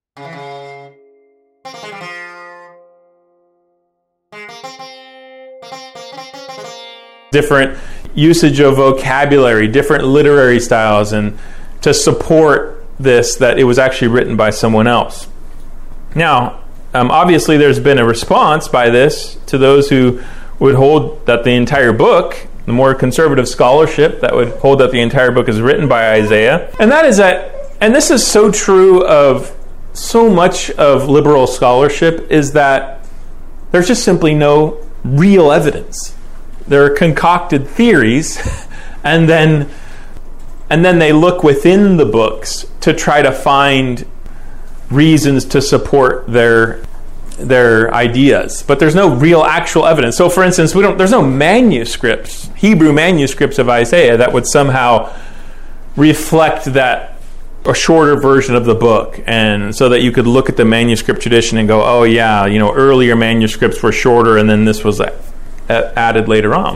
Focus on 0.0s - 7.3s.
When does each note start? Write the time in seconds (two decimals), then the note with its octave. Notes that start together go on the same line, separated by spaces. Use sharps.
0.17 C#3
0.25 E3
0.33 C#3
1.65 C4
1.74 A#3
1.83 G#3
1.92 G3
2.01 F3
4.32 G#3
4.49 A#3
4.64 C4
4.79 C4
5.62 A#3
5.72 C4
5.95 A#3
6.12 C#4
6.17 C4
6.34 C#4
6.49 C4
6.58 G#3
6.64 A#3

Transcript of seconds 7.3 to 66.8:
different usage of vocabulary, different literary styles, and to support this that it was actually written by someone else. Now, um, obviously, there's been a response by this to those who would hold that the entire book, the more conservative scholarship that would hold that the entire book is written by Isaiah. And that is that, and this is so true of so much of liberal scholarship is that there's just simply no real evidence. There are concocted theories and then and then they look within the books to try to find reasons to support their their ideas. But there's no real actual evidence. So for instance we don't there's no manuscripts hebrew manuscripts of isaiah that would somehow reflect that a shorter version of the book. And so that you could look at the manuscript tradition and go oh yeah you know earlier manuscripts were shorter and then this was added later on.